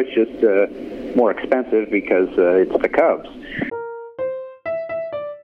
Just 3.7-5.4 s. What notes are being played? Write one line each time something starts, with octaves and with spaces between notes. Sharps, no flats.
A#4
C5
E5
E5
D5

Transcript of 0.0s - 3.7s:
It's just uh, more expensive because uh, it's the Cubs.